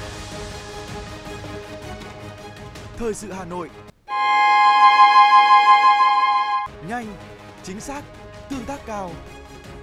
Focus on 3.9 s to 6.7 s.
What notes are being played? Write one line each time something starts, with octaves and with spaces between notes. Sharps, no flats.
G#5 C6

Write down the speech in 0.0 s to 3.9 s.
Thời sự Hà Nội,